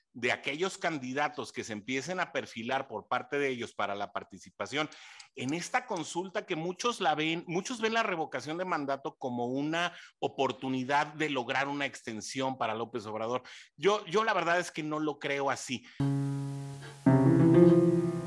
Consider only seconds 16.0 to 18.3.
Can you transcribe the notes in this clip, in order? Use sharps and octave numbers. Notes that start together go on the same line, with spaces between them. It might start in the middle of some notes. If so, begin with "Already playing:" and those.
Already playing: C#3
C3
C#3
E3
E3
F3
E3
F3